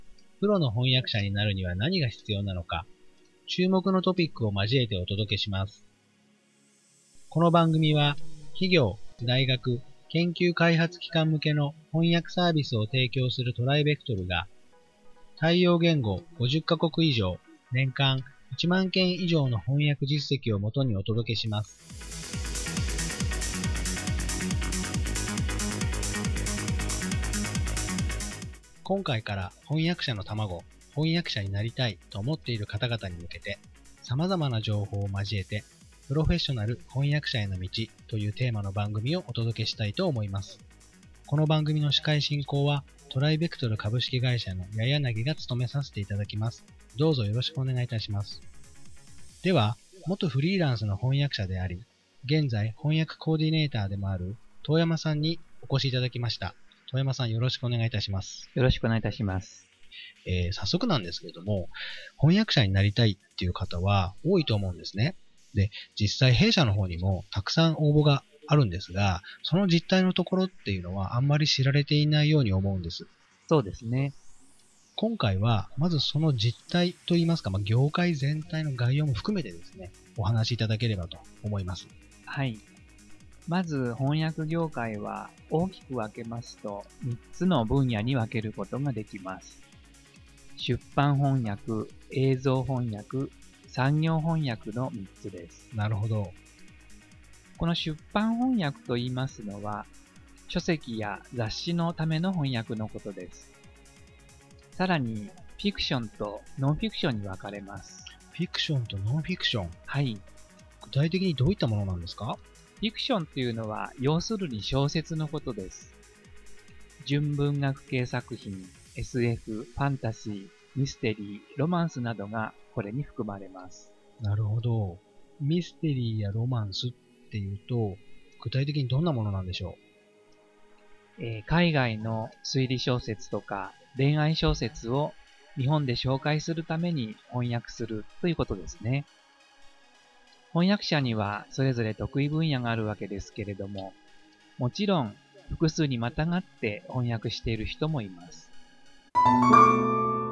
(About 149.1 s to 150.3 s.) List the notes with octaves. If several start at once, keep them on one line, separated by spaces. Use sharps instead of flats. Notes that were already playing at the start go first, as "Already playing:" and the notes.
B5
B2 A5
C#6
A3 D6
C#6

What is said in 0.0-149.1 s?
プロの翻訳者になるには何が必要なのか、注目のトピックを交えてお届けします。この番組は、企業、大学、研究開発機関向けの翻訳サービスを提供するトライベクトルが、対応言語50カ国以上、年間 1万件以上の翻訳実績をもとにお届けします。今回から翻訳者の卵、翻訳者になりたいと思っている方々に向けて、様々な情報を交えて、プロフェッショナル翻訳者への道というテーマの番組をお届けしたいと思います。この番組の司会進行はトライベクトル株式会社の八柳が務めさせていただきます。どうぞよろしくお願いいたします。では、元フリーランスの翻訳者であり、現在翻訳コーディネーターでもある遠山さんにお越しいただきました。遠山さんよろしくお願いいたします。よろしくお願いいたします。えー、早速なんですけれども、翻訳者になりたいっていう方は多いと思うんですね。で、実際弊社の方にもたくさん応募があるんですが、その実態のところっていうのはあんまり知られていないように思うんです。そうですね。今回は、まずその実態といいますか、まあ、業界全体の概要も含めてですね、お話しいただければと思います。はい。まず翻訳業界は大きく分けますと3つの分野に分けることができます。出版翻訳、映像翻訳、産業翻訳の3つです。なるほど。この出版翻訳と言いますのは、書籍や雑誌のための翻訳のことです。さらに、フィクションとノンフィクションに分かれます。フィクションとノンフィクション？はい。具体的にどういったものなんですか？フィクションっていうのは、要するに小説のことです。純文学系作品、SF、ファンタジー、ミステリー、ロマンスなどがこれに含まれます。なるほど。ミステリーやロマンスっっていうと、具体的にどんなものなんでしょう、えー、海外の推理小説とか恋愛小説を日本で紹介するために翻訳するということですね。翻訳者にはそれぞれ得意分野があるわけですけれども、もちろん複数にまたがって翻訳している人もいます。